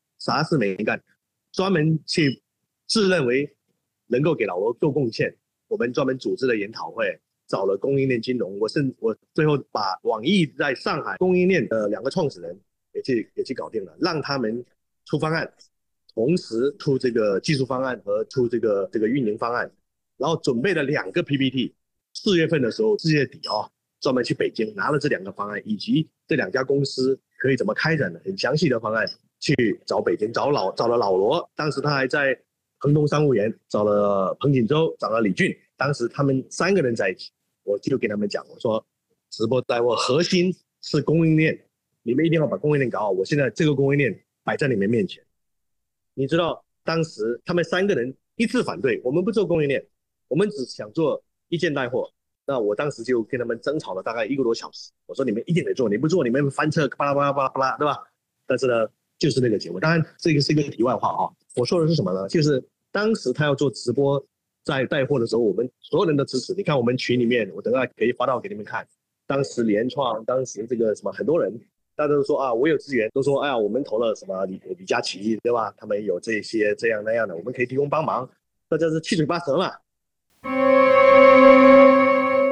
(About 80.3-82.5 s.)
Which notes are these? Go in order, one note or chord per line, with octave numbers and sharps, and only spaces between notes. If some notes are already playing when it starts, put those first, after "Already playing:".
C4 C#5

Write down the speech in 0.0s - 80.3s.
啥事没干，专门去自认为能够给老罗做贡献，我们专门组织了研讨会，找了供应链金融，我甚我最后把网易在上海供应链的两个创始人也去也去搞定了，让他们出方案。同时出这个技术方案和出这个这个运营方案，然后准备了两个 PPT。四月份的时候，四月底啊，专门去北京拿了这两个方案，以及这两家公司可以怎么开展的很详细的方案，去找北京找老找了老罗，当时他还在恒东商务园，找了彭锦洲，找了李俊，当时他们三个人在一起，我就跟他们讲，我说直播带货核心是供应链，你们一定要把供应链搞好。我现在这个供应链摆在你们面前。你知道当时他们三个人一致反对，我们不做供应链，我们只想做一件带货。那我当时就跟他们争吵了大概一个多小时。我说你们一定得做，你不做你们翻车，巴拉巴拉巴拉巴拉，对吧？但是呢，就是那个结果。当然这个是一个题外话啊。我说的是什么呢？就是当时他要做直播在带货的时候，我们所有人的支持。你看我们群里面，我等下可以发到给你们看。当时联创，当时这个什么很多人。大家都说啊，我有资源，都说哎呀，我们投了什么李李佳琦，对吧？他们有这些这样那样的，我们可以提供帮忙。大家是七嘴八舌嘛。